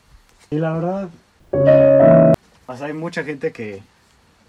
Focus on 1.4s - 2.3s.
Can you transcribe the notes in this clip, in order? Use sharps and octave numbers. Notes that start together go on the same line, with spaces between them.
C#3 C#5
D#5
C#5
E3 A#3 D#4 E5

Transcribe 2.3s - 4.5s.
o sea, hay mucha gente que...